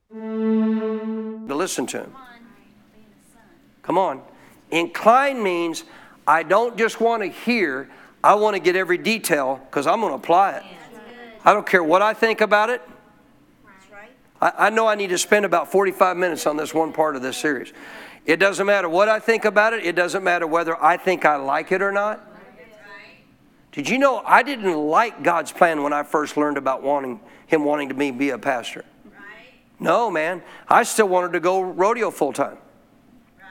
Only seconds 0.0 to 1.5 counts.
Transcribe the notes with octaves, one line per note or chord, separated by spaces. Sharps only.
A3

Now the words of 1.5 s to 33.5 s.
to listen to Him. Come on. Incline means I don't just want to hear, I want to get every detail because I'm going to apply it. I don't care what I think about it. I, I know I need to spend about 45 minutes on this one part of this series. It doesn't matter what I think about it, it doesn't matter whether I think I like it or not. Did you know I didn't like God's plan when I first learned about wanting Him wanting to me be a pastor? No, man. I still wanted to go rodeo full time.